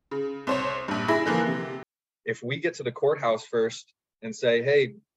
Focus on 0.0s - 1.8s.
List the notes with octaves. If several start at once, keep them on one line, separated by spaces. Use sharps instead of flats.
C#3
C2 C5 C#5
A#1 G2
E4 G#4 B5 A#6
D3 E3 F3 A#3
C3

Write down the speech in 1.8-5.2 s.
if we get to the courthouse first and say hey